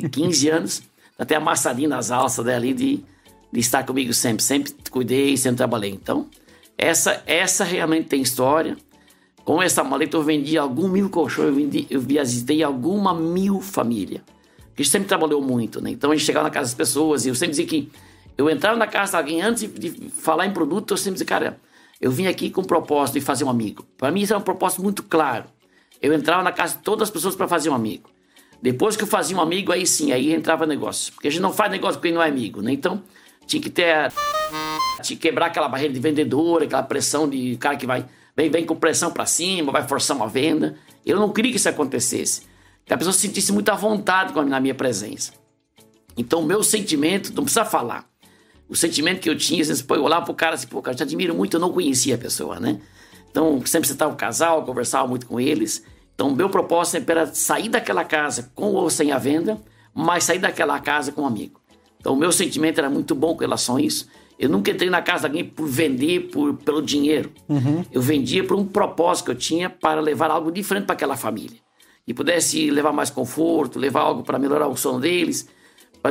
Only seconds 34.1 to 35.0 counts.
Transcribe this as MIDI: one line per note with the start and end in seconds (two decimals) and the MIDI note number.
34.17 34.30 74
34.33 34.45 75
34.51 34.76 51
34.78 34.92 84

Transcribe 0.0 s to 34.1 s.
15 anos, até amassadinho nas alças dali de, de estar comigo sempre. Sempre cuidei, sempre trabalhei. Então, essa, essa realmente tem história. Com essa maleta eu vendi algum mil colchões, eu, vendi, eu visitei alguma mil família. Porque a gente sempre trabalhou muito, né? Então a gente chegava na casa das pessoas e eu sempre dizia que eu entrava na casa de alguém antes de falar em produto, eu sempre dizia, cara, eu vim aqui com o propósito de fazer um amigo. Para mim, isso é um propósito muito claro. Eu entrava na casa de todas as pessoas para fazer um amigo. Depois que eu fazia um amigo, aí sim, aí entrava negócio. Porque a gente não faz negócio com quem não é amigo, né? Então, tinha que ter,